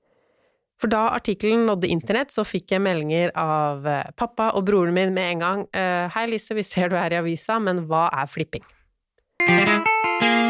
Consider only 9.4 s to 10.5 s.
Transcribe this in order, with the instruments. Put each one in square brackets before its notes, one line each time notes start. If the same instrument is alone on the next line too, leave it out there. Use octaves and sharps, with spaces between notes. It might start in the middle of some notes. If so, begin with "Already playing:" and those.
Already playing: [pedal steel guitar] F4
[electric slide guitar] F3 [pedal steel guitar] G4
[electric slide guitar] G3
[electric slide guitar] G#3 [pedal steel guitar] E4
[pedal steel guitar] A4
F4
[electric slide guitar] A#3 [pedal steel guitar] G#4